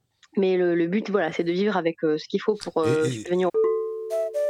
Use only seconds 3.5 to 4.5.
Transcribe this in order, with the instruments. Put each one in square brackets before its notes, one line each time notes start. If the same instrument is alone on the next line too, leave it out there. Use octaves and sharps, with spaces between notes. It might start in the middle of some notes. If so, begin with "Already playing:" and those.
[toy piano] A4
F#4
[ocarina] E5
D5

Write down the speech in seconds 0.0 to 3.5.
Mais le, le but, voilà, c'est de vivre avec euh, ce qu'il faut pour subvenir